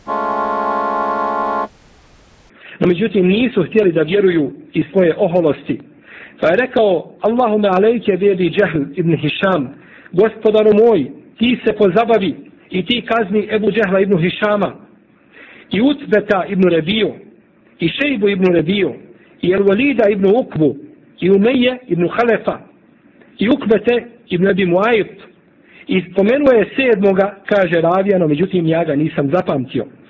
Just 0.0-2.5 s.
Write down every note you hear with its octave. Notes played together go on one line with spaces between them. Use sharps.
G#3 A3 C#4 F4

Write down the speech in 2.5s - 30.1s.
no međutim nisu htjeli da vjeruju iz svoje oholosti. Pa je rekao, Allahume alejke vedi Džehl ibn Hišam, gospodaru moj, ti se pozabavi i ti kazni Ebu Džehla ibn Hišama, i Utbeta ibn Rebiju, i Šejbu ibn Rebiju, i Elvalida ibn Ukbu, i Umeje ibn Halefa, i Ukbete ibn Abi Muajit i spomenuo je sedmoga, kaže Ravijano, međutim ja ga nisam zapamtio.